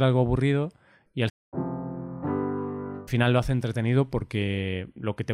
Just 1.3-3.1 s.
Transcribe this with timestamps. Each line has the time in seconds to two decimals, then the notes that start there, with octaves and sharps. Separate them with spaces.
1.53 C#2 C3 F3
2.23 G2 D3 G3 B3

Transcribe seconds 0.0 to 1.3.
algo aburrido y al